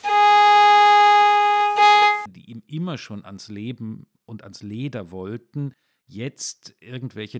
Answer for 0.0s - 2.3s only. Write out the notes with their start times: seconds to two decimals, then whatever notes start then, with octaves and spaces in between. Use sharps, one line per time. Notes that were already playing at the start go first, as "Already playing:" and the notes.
0.09 G#4
1.78 G#4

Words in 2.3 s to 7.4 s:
die ihm immer schon ans Leben und ans Leder wollten, jetzt irgendwelche